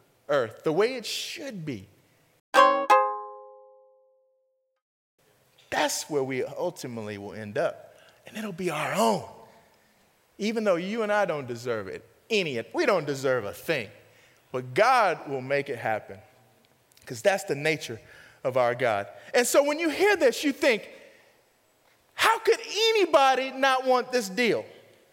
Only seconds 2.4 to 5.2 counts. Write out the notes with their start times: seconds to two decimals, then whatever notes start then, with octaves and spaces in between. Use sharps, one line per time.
2.54 D#3 C4 C#5 C6
2.90 G#4 C5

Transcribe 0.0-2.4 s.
earth, the way it should be.